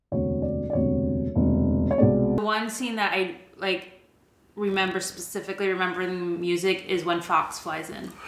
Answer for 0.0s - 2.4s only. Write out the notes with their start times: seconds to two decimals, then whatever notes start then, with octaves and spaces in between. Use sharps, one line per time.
0.12 E1 D2 C3 C#5
0.42 D5
0.70 D5
0.73 E1 D2 C3 C#5
1.36 E1 D2 C3
1.91 C#5
1.98 C2 B2 G#3 C4 D5